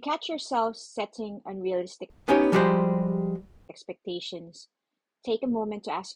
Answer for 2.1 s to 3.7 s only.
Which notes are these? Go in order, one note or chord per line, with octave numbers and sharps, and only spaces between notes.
B3 C#4 D#4 G4 C#5
F3 G3 G#3 F#4 G4 C5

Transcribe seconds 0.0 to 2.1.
catch yourself setting unrealistic